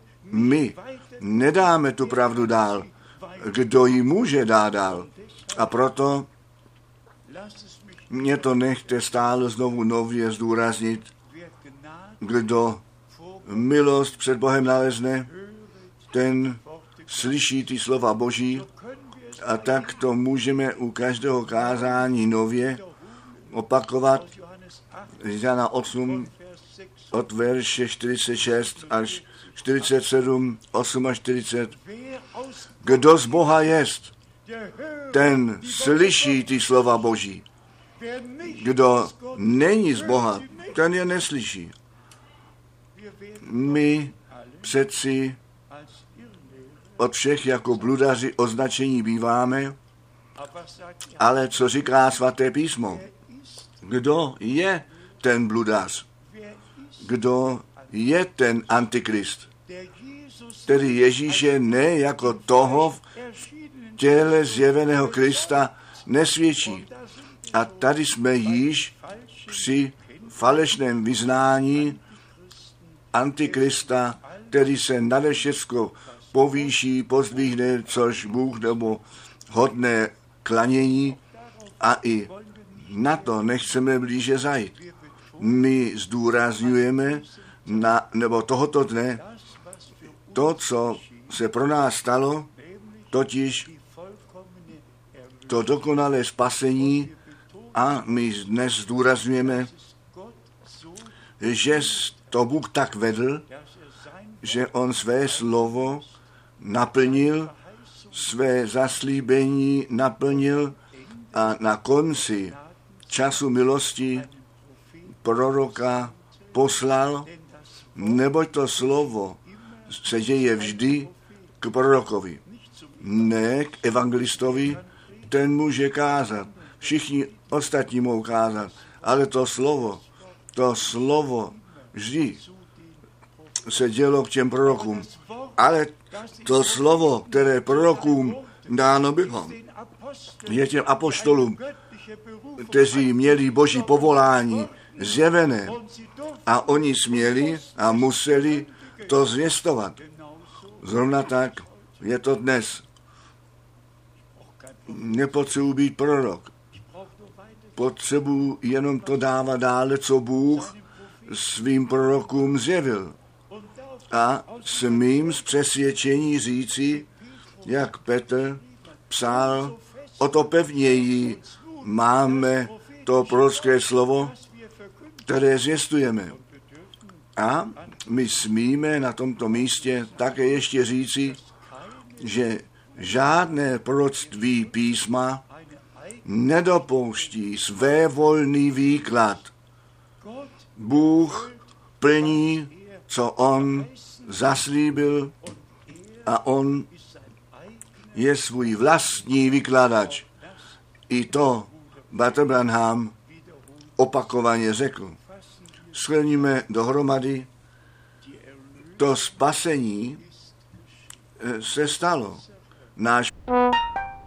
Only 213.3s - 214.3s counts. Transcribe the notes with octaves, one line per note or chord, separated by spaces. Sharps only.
B3
A#5
G5